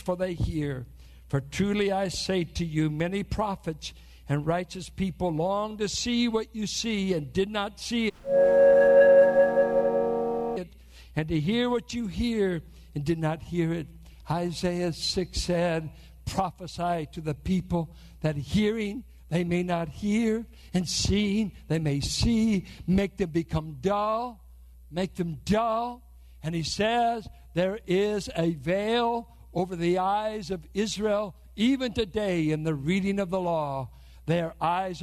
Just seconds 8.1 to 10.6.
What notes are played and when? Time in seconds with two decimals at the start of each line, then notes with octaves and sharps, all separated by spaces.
8.25 D#3 F#3 A#3 C#5